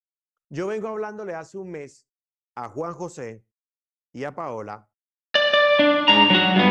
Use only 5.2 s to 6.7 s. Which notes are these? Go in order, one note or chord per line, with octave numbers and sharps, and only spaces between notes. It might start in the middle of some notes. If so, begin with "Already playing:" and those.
D5
D5
D4
G#2 A#5
F#3 F#4
G2 B3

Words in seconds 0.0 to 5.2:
Yo vengo hablándole hace un mes a Juan José y a Paola